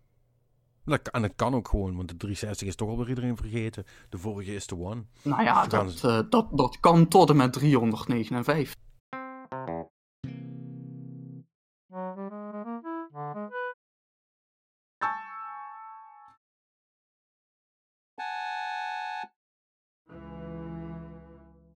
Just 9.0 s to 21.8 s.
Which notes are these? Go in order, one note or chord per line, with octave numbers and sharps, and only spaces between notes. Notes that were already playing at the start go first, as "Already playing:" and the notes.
C4
C3
E2
C3 E3 A#3
F#3
G3
G#3
G#3
A#3
E4
D3
G#3
B4
G#5 A5 C#6 E6 G6 A6
F#5 G#5 A5
C#2 E3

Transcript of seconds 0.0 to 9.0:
Dat, kan- en dat kan ook gewoon, want de 360 is toch alweer iedereen vergeten. De vorige is de One. nou ja, Ze gaan dat, eh, dat, dat kan tot en met 359.